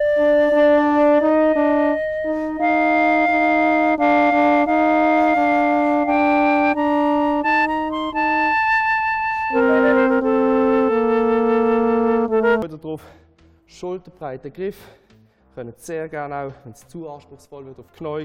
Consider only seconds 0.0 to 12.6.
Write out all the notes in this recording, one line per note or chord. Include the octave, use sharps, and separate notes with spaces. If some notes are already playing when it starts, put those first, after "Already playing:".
Already playing: D5
D4
D4
D#4 D#5
D4
D#4
D#4 F5
D#4
D4 F5
D4
D#4 F5
D4
D4 G5
D4 A#5
D#4 A5
A#5
C6
D#4 A5
C4 A#4
D#5
D5
C5
A#4
C4 A4
A#3
A3 A4
A#4